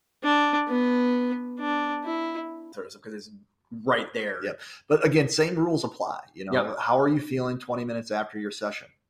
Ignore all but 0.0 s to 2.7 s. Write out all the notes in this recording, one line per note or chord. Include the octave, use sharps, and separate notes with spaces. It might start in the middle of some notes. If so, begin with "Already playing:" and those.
D4
B3
D4
E4